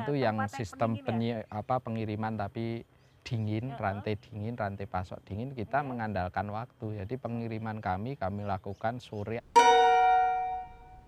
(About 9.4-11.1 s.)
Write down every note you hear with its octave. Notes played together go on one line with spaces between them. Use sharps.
A#4 F#5